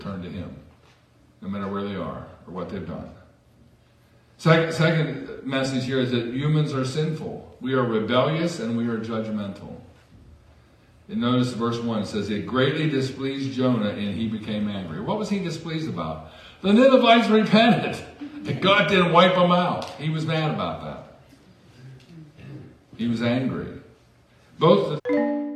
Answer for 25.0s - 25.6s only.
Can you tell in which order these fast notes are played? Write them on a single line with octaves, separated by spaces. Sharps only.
B4 D4 D5 A#3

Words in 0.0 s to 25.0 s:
turn to Him, no matter where they are or what they've done. Second, second message here is that humans are sinful. We are rebellious and we are judgmental. And notice verse 1 says, It greatly displeased Jonah and he became angry. What was he displeased about? The Ninevites repented. And God didn't wipe them out. He was mad about that. He was angry. Both